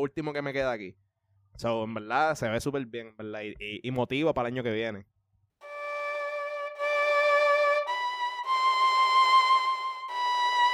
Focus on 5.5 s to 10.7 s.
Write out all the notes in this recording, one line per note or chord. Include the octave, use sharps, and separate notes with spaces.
D5
D5
B5
C6
B5